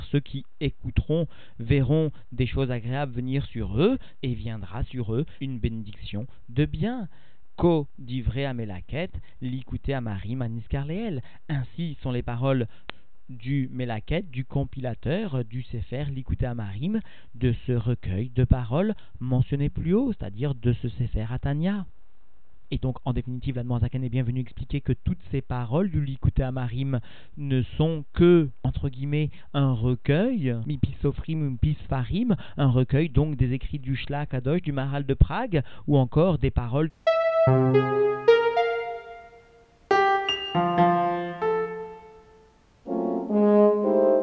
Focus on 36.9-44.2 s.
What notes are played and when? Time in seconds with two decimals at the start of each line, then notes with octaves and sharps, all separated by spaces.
37.07 E5
37.47 C3
37.74 G#4
38.28 A#4
38.56 F5
39.91 G4
40.29 F7
40.55 F3
40.78 F3
41.42 A4
42.87 F#3 A3 A#3 C4 C#4 F4
43.30 G#3
43.83 A3 D#4 E4 G4 C5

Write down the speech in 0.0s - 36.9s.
ceux qui écouteront, verront des choses agréables venir sur eux, et viendra sur eux une bénédiction de bien. Ko d'ivré à Melaket, l'écouter à Marie Maniscarleel. Ainsi sont les paroles du Melaket, du compilateur du Sefer Likuté Amarim, de ce recueil de paroles mentionné plus haut, c'est-à-dire de ce Sefer Atania. Et donc, en définitive, la Zaken est bien venue expliquer que toutes ces paroles du Likuté Amarim ne sont que, entre guillemets, un recueil, Mipisofrim, Farim, un recueil donc des écrits du Shla Kadosh, du Maral de Prague, ou encore des paroles